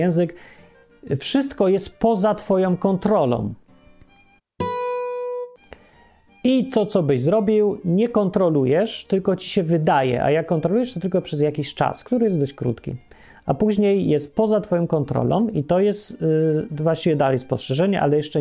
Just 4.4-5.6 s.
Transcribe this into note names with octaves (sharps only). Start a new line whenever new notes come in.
B4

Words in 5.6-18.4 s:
I to, co byś zrobił, nie kontrolujesz, tylko ci się wydaje, a jak kontrolujesz, to tylko przez jakiś czas, który jest dość krótki. A później jest poza Twoją kontrolą, i to jest yy, właściwie dalej spostrzeżenie, ale jeszcze